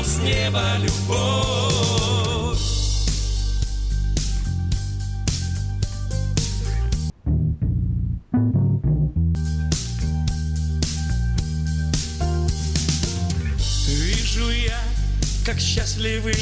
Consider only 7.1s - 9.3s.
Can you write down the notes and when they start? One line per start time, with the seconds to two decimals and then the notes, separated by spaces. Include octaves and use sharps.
7.26 D1 D#2
7.62 F1 A#1
8.34 A2 B3
8.53 G#2 C#3 F#3
8.84 B1 D3 D#3
9.16 E2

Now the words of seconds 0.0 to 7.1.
с неба любовь.